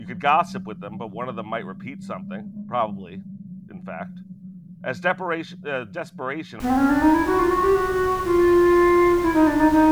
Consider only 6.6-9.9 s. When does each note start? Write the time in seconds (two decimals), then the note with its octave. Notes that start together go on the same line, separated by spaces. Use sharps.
6.62 B3
6.70 C4
6.77 C#4
6.89 D4
7.02 D#4
7.14 E4
7.27 F#4
7.39 F4
7.51 F#4
7.63 G4
7.75 F#4
8.25 F4
9.23 E4
9.35 D#4
9.47 D4
9.60 D#4
9.72 D#4